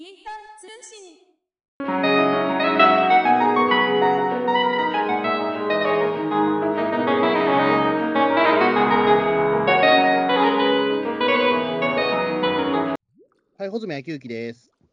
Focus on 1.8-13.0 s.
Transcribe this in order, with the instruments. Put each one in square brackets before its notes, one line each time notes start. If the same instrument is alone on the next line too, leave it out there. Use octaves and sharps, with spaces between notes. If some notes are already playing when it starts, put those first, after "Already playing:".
Already playing: [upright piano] C#4
F#3
[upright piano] C#3 [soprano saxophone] D#5
[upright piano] E4
C#4
F#3
[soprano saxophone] D#5
[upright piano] G#2 [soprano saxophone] E5
[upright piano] F#4 [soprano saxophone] E5
[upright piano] D#4
[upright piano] A#3 [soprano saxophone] F#5
[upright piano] B2 [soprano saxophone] G#5
[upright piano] G#4 [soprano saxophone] A#5
[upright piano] B3 [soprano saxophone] C#6
[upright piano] F#3 [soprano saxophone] B5
[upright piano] C#3
[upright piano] F#4 [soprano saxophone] A#5
[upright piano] F#4
B3
[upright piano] F#3 [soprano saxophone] A#5
[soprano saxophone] B5
[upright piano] A#4 [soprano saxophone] A#5
[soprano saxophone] B5
[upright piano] D#4 [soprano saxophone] A#5
[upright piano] G#3 [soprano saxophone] G#5
[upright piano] A#2 [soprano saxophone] F#5
[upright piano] A#2 [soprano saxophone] E5
[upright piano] D#4
G#3
[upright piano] E3 [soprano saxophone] D#5
[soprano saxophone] D#5
[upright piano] G#4 [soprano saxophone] C#5
[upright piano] A#3 [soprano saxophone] A#4
[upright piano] D#3
[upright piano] G#2 [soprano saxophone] G#4
[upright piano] G#2
E4
[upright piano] A#3 [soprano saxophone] D#4
[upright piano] B2 [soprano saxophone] D#4
[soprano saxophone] C#4 [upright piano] G#4
[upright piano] F#3 [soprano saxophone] E4
[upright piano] C#3 [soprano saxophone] D#4
[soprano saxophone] C#4
[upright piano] C#2
[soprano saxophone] D#4
[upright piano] A#3
D#4
A#3
[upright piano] A#2 [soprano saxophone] C#4
[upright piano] A#4
[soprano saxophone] E4
[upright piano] G#3 [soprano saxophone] D#4
[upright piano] B2 [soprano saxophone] F#4
[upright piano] C#2 [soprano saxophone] G#4
[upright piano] C#2 [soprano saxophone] A#4
[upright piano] E3 [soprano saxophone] G#4
[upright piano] C#3
C#2
A#3
[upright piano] F#4 [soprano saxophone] C#5
[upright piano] C#4 [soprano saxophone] D#5
[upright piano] F#3
A#4
[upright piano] C#4 [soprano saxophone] B4
[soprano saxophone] G#4
[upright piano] G#3 [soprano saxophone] A#4
[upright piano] C#3 [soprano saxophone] B4
[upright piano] G#4
D#4
A#3
[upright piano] B2 [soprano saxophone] B4
[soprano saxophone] C#5
[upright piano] B2 [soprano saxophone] B4
[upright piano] E3
C#3
[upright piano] E2 [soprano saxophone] C#5
[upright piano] B3 [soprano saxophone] D#5
[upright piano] F#3
D#3
[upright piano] F#2 [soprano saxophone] B4
[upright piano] C#4 [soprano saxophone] A#4
[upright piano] E3 [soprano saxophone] G#4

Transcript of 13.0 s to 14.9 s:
はい、穂積昭之です。